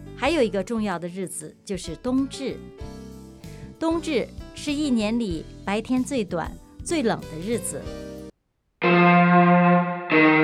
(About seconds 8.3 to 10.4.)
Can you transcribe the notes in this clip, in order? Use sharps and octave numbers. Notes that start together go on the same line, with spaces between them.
F3
D#3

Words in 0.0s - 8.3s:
还有一个重要的日子，就是冬至。冬至是一年里白天最短、最冷的日子。